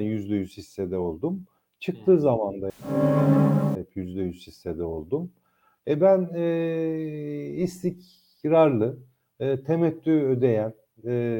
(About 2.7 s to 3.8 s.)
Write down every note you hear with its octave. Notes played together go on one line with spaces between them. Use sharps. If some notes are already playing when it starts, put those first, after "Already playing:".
D3 D#3 G3 G#3 C4 C#4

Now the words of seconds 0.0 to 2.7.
yüzde yüz hissede oldum. Çıktığı Hı. zaman da